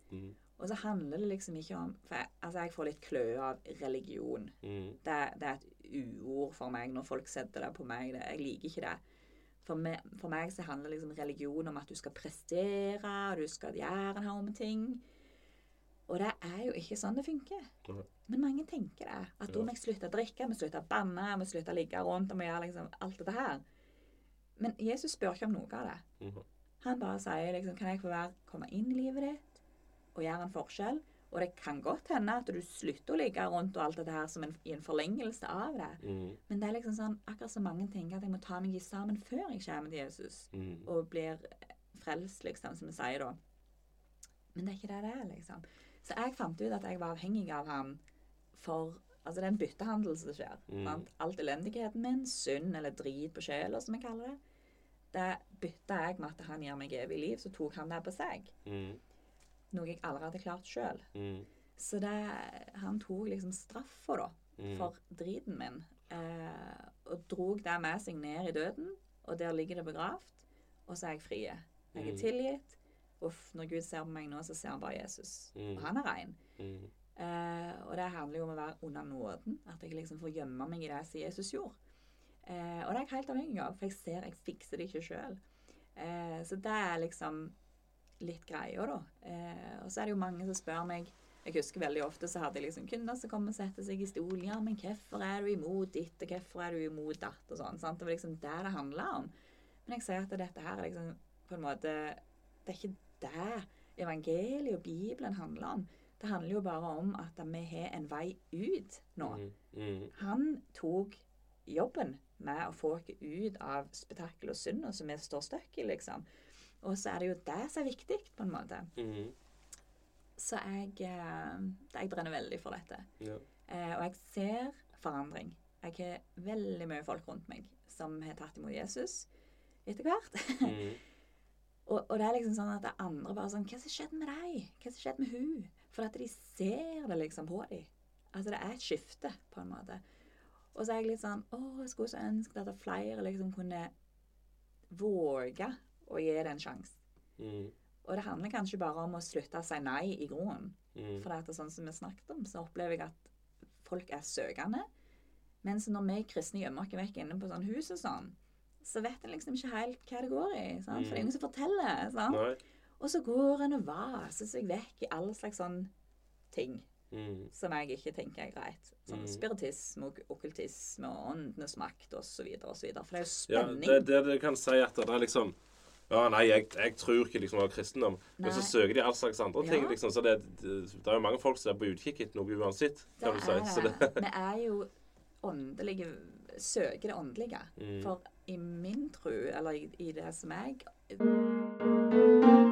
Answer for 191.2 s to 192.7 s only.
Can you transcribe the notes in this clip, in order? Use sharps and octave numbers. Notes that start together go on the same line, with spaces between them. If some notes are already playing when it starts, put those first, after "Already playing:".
Already playing: G#3 A#3
G#3 A#3
A3 B3
A#3 C4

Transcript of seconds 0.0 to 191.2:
Mm. Og så handler det liksom ikke om For jeg, altså jeg får litt kløe av religion. Mm. Det, det er et uord for meg når folk setter det på meg. Det, jeg liker ikke det. For meg, for meg så handler liksom religion om at du skal prestere, og du skal gjøre en haug med ting. Og det er jo ikke sånn det funker. Men mange tenker det. At da må jeg slutte å drikke, må slutte å banne, må slutte å ligge rundt og må gjøre liksom alt dette her. Men Jesus spør ikke om noe av det. Mhm. Han bare sier liksom Kan jeg få være, komme inn i livet ditt og gjøre en forskjell? Og det kan godt hende at du slutter å ligge rundt og alt dette her som en, i en forlengelse av det. Mm. Men det er liksom sånn akkurat som mange tenker at jeg må ta meg sammen før jeg kommer til Jesus Mm. og blir frelst, liksom, som vi sier da. Men det er ikke det det er, liksom. Så jeg fant ut at jeg var avhengig av han for Altså det er en byttehandel som skjer. Mm. Alt elendigheten min, synd eller drit på sjela, som jeg kaller det, det bytta jeg med at han gir meg evig liv. Så tok han det på seg. Mm. Noe jeg aldri hadde klart sjøl. Mm. Så det, han tok liksom straffa, da, Mm. for driten min. Eh, og drog det med seg ned i døden, og der ligger det begravd. Og så er jeg frie. Jeg er Mm. tilgitt. Og f- når Gud ser på meg nå, så ser han bare Jesus. Mm. Og han er rein. Mm. Eh, og det handler jo om å være under nåden. At jeg liksom får gjemme meg i det som Jesus gjorde. Eh, og det er jeg helt avhengig av, for jeg ser jeg fikser det ikke sjøl. Eh, så det er liksom litt greia, da. Eh, og så er det jo mange som spør meg Jeg husker veldig ofte så hadde jeg liksom kunder som kom og sette seg i stolen. Ja, men hvorfor er du imot ditt, og hvorfor er du imot datt, og sånn. sant? Det var liksom det det handla om. Men jeg sier at dette her er liksom på en måte Det er ikke det evangeliet og Bibelen handler om. Det handler jo bare om at vi har en vei ut nå. Mm. Mm. Han tok jobben med å få oss ut av spetakkel og synd, som vi står støkk i, liksom. Og så er det jo det som er viktig, på en måte. Mm. Så jeg, eh, jeg brenner veldig for dette. Ja. Eh, og jeg ser forandring. Jeg har veldig mye folk rundt meg som har tatt imot Jesus etter hvert. Og, og det er liksom sånn at det andre bare sånn Hva som skjedde med deg? Hva som skjedde med hun? For at de ser det liksom på dem. Altså det er et skifte, på en måte. Og så er jeg litt sånn Å, jeg skulle så ønske at flere liksom kunne våge å gi det en sjanse. Mm. Og det handler kanskje bare om å slutte å si nei i groen. Mm. For det er sånn som vi snakket om, så opplever jeg at folk er søkende. Mens når vi kristne gjemmer oss vekk inne på sånn hus og sånn, så vet en liksom ikke helt hva det går i. Sant? For det er ingen som forteller. Sant? Og så går en og vaser seg vekk i all slags sånn ting Mm. som jeg ikke tenker er greit. Sånn Mm. spiritisme og okkultisme og åndenes makt osv. osv. For det er jo Ja, spenning. det, det, det kan si at det er liksom Ja, nei, jeg, jeg tror ikke liksom på kristendom. Men så søker de all slags andre ting, Ja. liksom. Så det, det, det er jo mange folk som er på utkikk etter noe uansett, kan du si. Så det. det, Vi er jo åndelige Søker det åndelige. Mm. For i min tro, eller i, i det som jeg